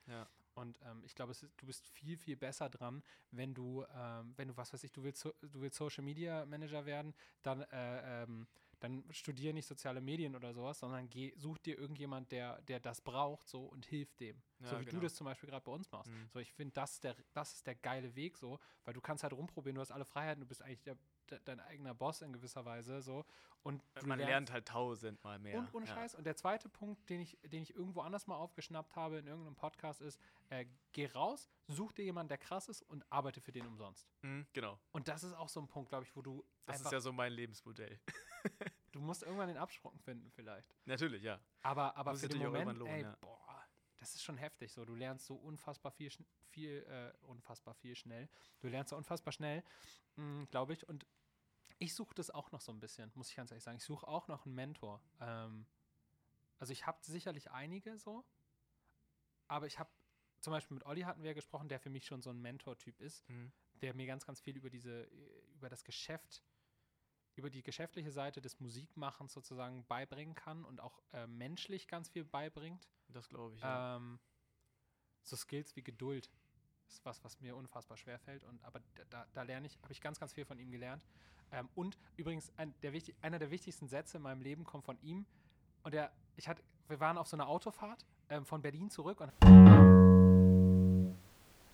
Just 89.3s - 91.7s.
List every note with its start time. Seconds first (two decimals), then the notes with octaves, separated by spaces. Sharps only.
89.42 F#2
89.66 G#2
89.73 F#2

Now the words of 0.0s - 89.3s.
ja. Und ähm, ich glaube, ist, du bist viel, viel besser dran, wenn du, ähm, wenn du, was weiß ich, du willst, so, du willst Social Media Manager werden, dann, äh, ähm, dann studier nicht soziale Medien oder sowas, sondern geh, such dir irgendjemand, der, der das braucht so und hilf dem. Ja, so wie genau. du das zum Beispiel gerade bei uns machst. Mhm. So, ich finde, das, ist der- das ist der geile Weg so, weil du kannst halt rumprobieren, du hast alle Freiheiten, du bist eigentlich der, de, dein eigener Boss in gewisser Weise so. Und Man lernst- lernt halt tausendmal mehr. und ohne ja. Scheiß. Und der zweite Punkt, den ich, den ich irgendwo anders mal aufgeschnappt habe in irgendeinem Podcast, ist, äh, geh raus, such dir jemanden, der krass ist und arbeite für den umsonst. Mhm, genau. Und das ist auch so ein Punkt, glaube ich, wo du Das ist ja so mein Lebensmodell. du musst irgendwann den Absprung finden vielleicht. Natürlich, ja. Aber, aber für den Moment, lohnen, ey, ja. boah, das ist schon heftig so. Du lernst so unfassbar viel, viel äh, unfassbar viel schnell. Du lernst so unfassbar schnell, glaube ich. Und ich suche das auch noch so ein bisschen, muss ich ganz ehrlich sagen. Ich suche auch noch einen Mentor. Ähm, also ich habe sicherlich einige so, aber ich habe zum Beispiel mit Olli hatten wir ja gesprochen, der für mich schon so ein Mentor-Typ ist, Mhm. der mir ganz, ganz viel über diese, über das Geschäft, über die geschäftliche Seite des Musikmachens sozusagen beibringen kann und auch äh, menschlich ganz viel beibringt. Das glaube ich. Ja. Ähm, so Skills wie Geduld ist was, was mir unfassbar schwer fällt. Und aber da- da, lerne ich, habe ich ganz, ganz viel von ihm gelernt. Ähm, und übrigens, ein, der wichtig, einer der wichtigsten Sätze in meinem Leben kommt von ihm. Und der, ich hatte, wir waren auf so einer Autofahrt ähm, von Berlin zurück und